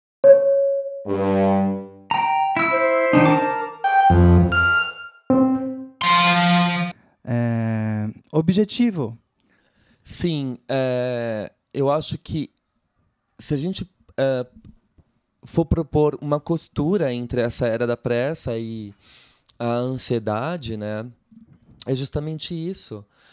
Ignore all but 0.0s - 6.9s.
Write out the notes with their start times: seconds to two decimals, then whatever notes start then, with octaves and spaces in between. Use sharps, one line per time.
0.24 C#5
1.06 G2
2.11 G5 A#5
2.57 E4 E6
2.72 C5
3.13 D#3 D4 D#4
3.25 A#4 A5 D6
3.84 G5
4.10 F2
4.52 F6
5.30 C4
6.02 F3 C6